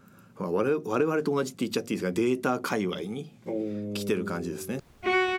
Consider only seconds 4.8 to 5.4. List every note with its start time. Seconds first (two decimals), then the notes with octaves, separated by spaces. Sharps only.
5.05 F#4